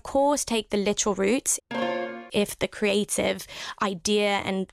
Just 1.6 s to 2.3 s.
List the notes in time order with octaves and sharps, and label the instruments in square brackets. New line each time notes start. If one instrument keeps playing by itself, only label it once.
[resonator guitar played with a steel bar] A#3
C5
C#5
F4